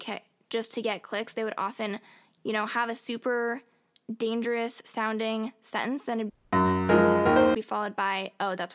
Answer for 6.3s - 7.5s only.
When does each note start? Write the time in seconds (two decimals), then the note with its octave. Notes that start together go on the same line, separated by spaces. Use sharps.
6.53 F#2
6.89 F3 G#3 A#4
7.25 D#2 A#4
7.36 C5